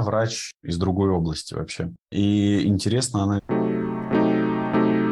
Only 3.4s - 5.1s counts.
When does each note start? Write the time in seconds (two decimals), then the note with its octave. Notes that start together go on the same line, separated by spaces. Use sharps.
3.49 C3 F#3 A3 D#4 G4
4.11 C3 F#3 A3 D#4 G4
4.73 C3 F#3 A3 D#4 G4